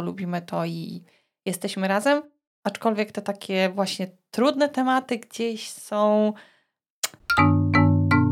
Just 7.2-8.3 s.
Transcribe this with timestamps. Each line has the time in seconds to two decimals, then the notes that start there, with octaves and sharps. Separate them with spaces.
7.30 F6
7.37 G2 D#3 B3 D4 D#6
7.74 G2 D#3 B3 D4
8.11 B2 B3 D4 F6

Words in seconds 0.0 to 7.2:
lubimy to i jesteśmy razem, aczkolwiek te takie właśnie trudne tematy gdzieś są.